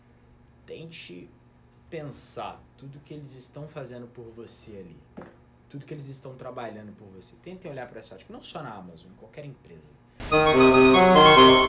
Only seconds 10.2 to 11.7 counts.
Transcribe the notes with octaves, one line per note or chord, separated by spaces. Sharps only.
D#3 D#6
C#6
C3
D#6
C3 D#6
D#6
F#3 C#6
D#3 C6
C#6
C3 C6
C#6